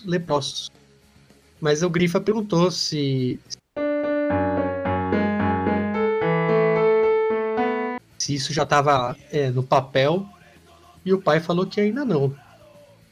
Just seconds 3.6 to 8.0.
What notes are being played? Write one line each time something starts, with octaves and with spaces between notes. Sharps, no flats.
D4
D4
F#2
C#4
F#2
G#3
F#2
G#3
A4
E3
A3
A4
A4
A3
B3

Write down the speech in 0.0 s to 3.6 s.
leprosos. Mas o Grifa perguntou se,